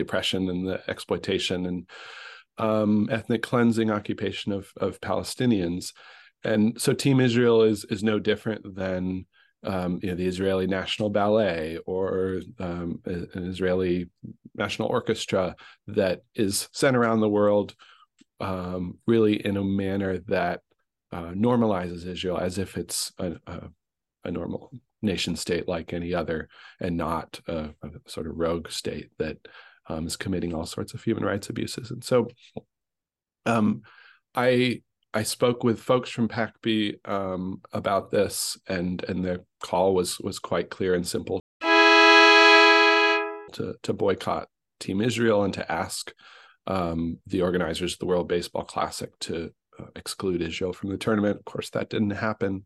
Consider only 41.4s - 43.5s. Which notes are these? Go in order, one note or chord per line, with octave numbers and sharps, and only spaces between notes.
E4 G#4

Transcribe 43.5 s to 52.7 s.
to to boycott Team Israel and to ask um, the organizers of the World Baseball Classic to uh, exclude Israel from the tournament. Of course, that didn't happen,